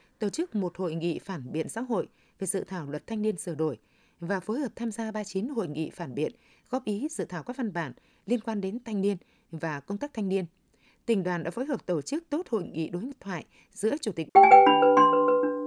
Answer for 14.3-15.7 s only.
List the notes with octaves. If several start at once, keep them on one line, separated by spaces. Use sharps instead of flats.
G4 G5
G#5
B4 G5
D4 B5
B4
D4 C6
B4
B4
D4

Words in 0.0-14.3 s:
tổ chức một hội nghị phản biện xã hội về dự thảo luật thanh niên sửa đổi và phối hợp tham gia 39 hội nghị phản biện, góp ý dự thảo các văn bản liên quan đến thanh niên và công tác thanh niên. Tỉnh đoàn đã phối hợp tổ chức tốt hội nghị đối thoại giữa Chủ tịch